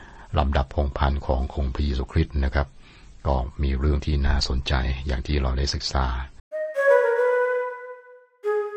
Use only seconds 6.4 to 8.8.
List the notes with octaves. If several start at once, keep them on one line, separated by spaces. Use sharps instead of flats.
D#5
C#5
B4
A#4
B4
G#4